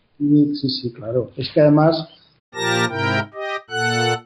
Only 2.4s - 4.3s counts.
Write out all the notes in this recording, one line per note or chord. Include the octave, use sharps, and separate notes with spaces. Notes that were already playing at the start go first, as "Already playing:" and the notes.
A#2 F3 G4 A#4 A5 A#6
G#2 C3 E4 A#4 G5
G4 D#5
A#2 A4 F#5 F#6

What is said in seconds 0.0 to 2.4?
Sí, sí, claro. Es que además